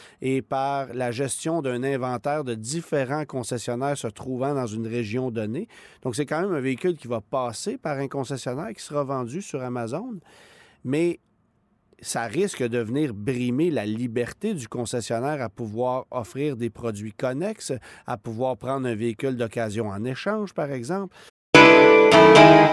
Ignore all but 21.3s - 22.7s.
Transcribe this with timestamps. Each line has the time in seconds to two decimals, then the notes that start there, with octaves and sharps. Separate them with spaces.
21.55 G#3 D4 E4 G4 A4 B4
22.11 F#2 D#3 A3 E4
22.35 D#3 G#3 D#4 E4 G#4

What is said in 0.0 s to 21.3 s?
et par la gestion d'un inventaire de différents concessionnaires se trouvant dans une région donnée. Donc, c'est quand même un véhicule qui va passer par un concessionnaire qui sera vendu sur Amazon mais ça risque de venir brimer la liberté du concessionnaire à pouvoir offrir des produits connexes, à pouvoir prendre un véhicule d'occasion en échange, par exemple.